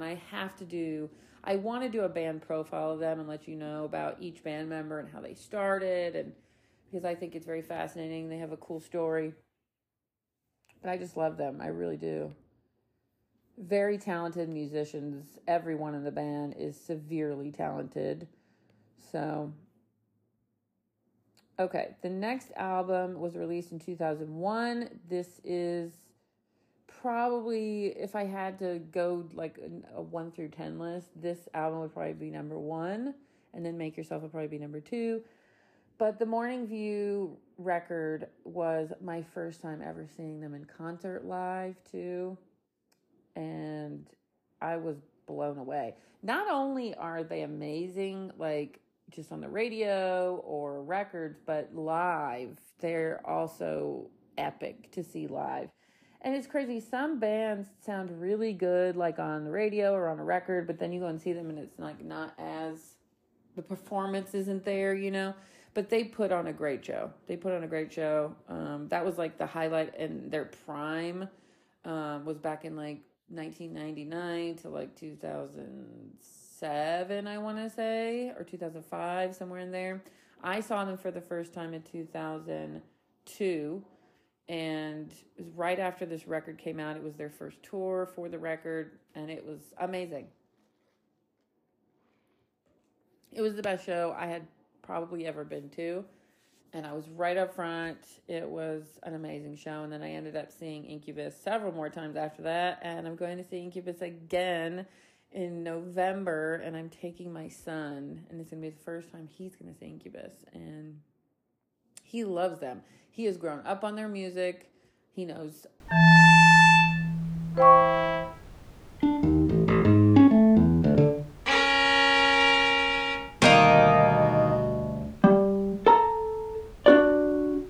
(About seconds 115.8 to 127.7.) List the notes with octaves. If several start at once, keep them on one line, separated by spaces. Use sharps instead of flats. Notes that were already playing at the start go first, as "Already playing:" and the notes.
E3 A5
E4 C5 G5 C#6
D4
D#2
A1
A1
G#2
C#4
A3
E2
D2
D3
C#4 A#4
D2 B2 D#3 G3 A#3 D#4
G3
A4 A#5
D4 F#4 D5